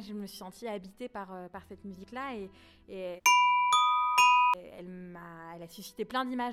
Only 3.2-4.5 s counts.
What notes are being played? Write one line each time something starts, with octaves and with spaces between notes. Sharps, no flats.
B5 D7
D#6
B5 D#7